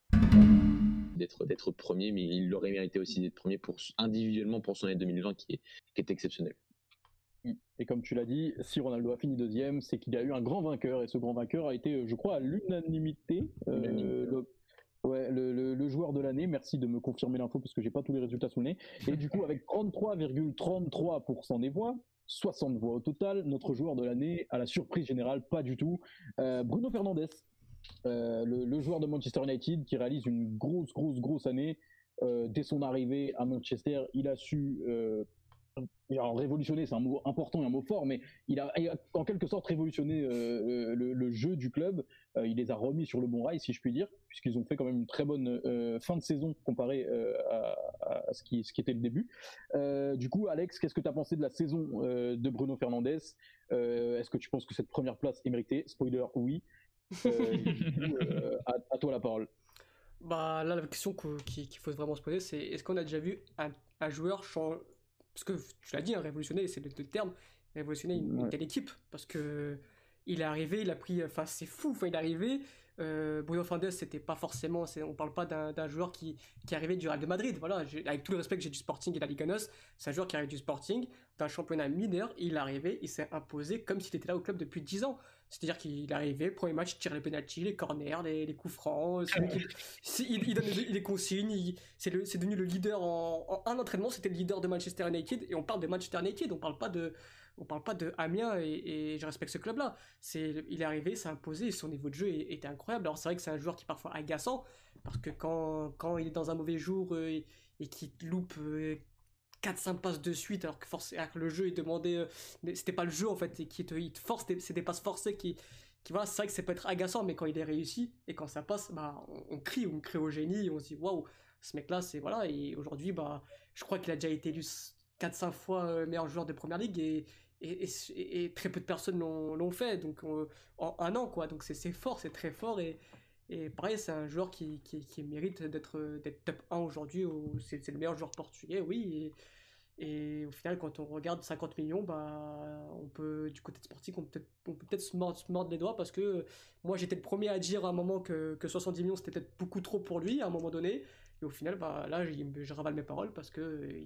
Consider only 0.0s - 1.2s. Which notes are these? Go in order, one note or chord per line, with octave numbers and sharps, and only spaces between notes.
A#3
D#4
G#3
D4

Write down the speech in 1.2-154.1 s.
d'être d'être premier, mais il aurait mérité aussi d'être premier pour individuellement pour son année 2020 qui est, qui est exceptionnel. Et comme tu l'as dit, si Ronaldo a fini deuxième, c'est qu'il y a eu un grand vainqueur et ce grand vainqueur a été, je crois, à l'unanimité. Euh, le Ouais, le, joueur de l'année, merci de me confirmer l'info parce que j'ai pas tous les résultats sous le nez. Et du coup, avec 33,33% des voix, 60 voix au total, notre joueur de l'année, à la surprise générale, pas du tout, euh, Bruno Fernandes, euh, le, le, joueur de Manchester United qui réalise une grosse, grosse, grosse année. Euh, dès son arrivée à Manchester, il a su euh, alors révolutionner, c'est un mot important et un mot fort, mais il a, il a en quelque sorte révolutionné euh, le, le, jeu du club. Euh, il les a remis sur le bon rail, si je puis dire, puisqu'ils ont fait quand même une très bonne euh, fin de saison comparé euh, à, à, ce, qui, ce qui était le début. Euh, du coup, Alex, qu'est-ce que tu as pensé de la saison de Bruno Fernandez? Est-ce que tu penses que cette première place est méritée? Spoiler, oui. Coup, à, à, toi la parole. Bah là, la question qu'il faut vraiment se poser, c'est est-ce qu'on a déjà vu un, un joueur changer parce que tu l'as dit, hein, révolutionner, c'est le, le, terme, révolutionner une, ouais. une, telle équipe, parce que il est arrivé, il a pris, enfin c'est fou, enfin il est arrivé, euh, Bruno Fernandes c'était pas forcément, on parle pas d'un joueur qui, qui est arrivé du Real de Madrid, voilà, avec tout le respect que j'ai du Sporting et de la Liga NOS, c'est un joueur qui arrive du Sporting, d'un championnat mineur, il est arrivé, il s'est imposé comme s'il était là au club depuis 10 ans, c'est-à-dire qu'il est arrivé, premier match, il tire les penalties, les corners, les, les coups francs, il, il, il, donne les, les consignes, c'est devenu le leader en, en un entraînement, c'était le leader de Manchester United, et on parle de Manchester United, on parle pas de, on parle pas de Amiens et, et je respecte ce club-là. C'est, il est arrivé, s'est imposé, son niveau de jeu était incroyable. Alors c'est vrai que c'est un joueur qui est parfois agaçant parce que quand, quand il est dans un mauvais jour euh, et, et qu'il loupe euh, 4-5 passes de suite alors que, force, le jeu il demandait euh, c'était pas le jeu en fait et qui te, force c'est des passes forcées qui qui voilà c'est vrai que ça peut être agaçant mais quand il est réussi et quand ça passe bah on, crie on crie au génie on se dit waouh ce mec là c'est voilà et aujourd'hui bah je crois qu'il a déjà été élu 4-5 fois euh, meilleur joueur de première ligue et, et, très peu de personnes l'ont fait donc on, en un an quoi donc c'est fort c'est très fort et et pareil, c'est un joueur qui, qui, qui mérite d'être top 1 aujourd'hui. C'est le meilleur joueur portugais, oui. Et, et, au final, quand on regarde 50 millions, bah, on peut, du côté de Sporting, on peut peut-être peut se, mordre, se mordre les doigts parce que moi, j'étais le premier à dire à un moment que, que 70 millions, c'était peut-être beaucoup trop pour lui à un moment donné. Et au final, bah, là, je ravale mes paroles parce que